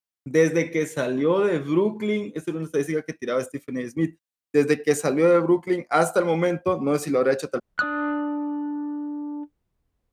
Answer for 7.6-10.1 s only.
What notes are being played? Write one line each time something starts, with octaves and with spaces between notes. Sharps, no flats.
D4 D5 D#6 F#6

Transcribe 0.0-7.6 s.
desde que salió de Brooklyn, esta era una estadística que tiraba Stephen A. Smith, desde que salió de Brooklyn hasta el momento, no sé si lo habrá hecho tal